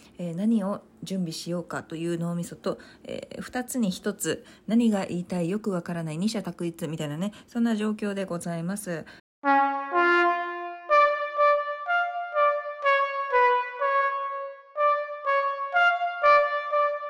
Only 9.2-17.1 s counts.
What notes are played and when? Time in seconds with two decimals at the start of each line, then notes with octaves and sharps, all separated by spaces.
9.45 C#4
9.93 F4
10.90 D5
11.38 D5
11.88 F5
12.35 D5
12.84 C#5
13.33 B4
13.81 C#5
14.77 D5
15.26 C#5
15.74 F5
16.23 D5
16.72 D5